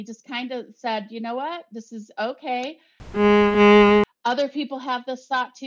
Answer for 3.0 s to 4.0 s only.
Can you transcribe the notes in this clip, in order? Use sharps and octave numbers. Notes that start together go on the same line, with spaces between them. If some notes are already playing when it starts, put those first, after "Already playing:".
G#3
G#3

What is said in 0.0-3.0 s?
just kind of said you know what? This is okay.